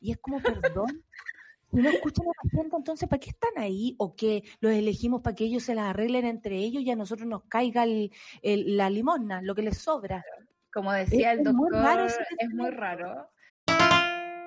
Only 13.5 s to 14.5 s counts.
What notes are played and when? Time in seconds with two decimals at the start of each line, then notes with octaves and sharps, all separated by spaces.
13.68 E4
13.79 F4
13.91 F4